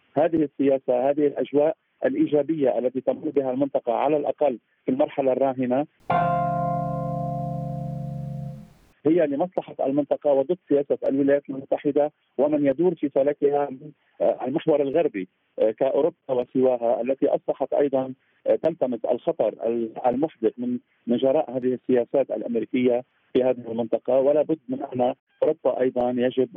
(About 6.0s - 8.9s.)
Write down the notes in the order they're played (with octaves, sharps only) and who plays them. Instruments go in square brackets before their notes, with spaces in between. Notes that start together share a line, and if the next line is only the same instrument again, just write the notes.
[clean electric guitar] C#2 F#2 E3 C5 F5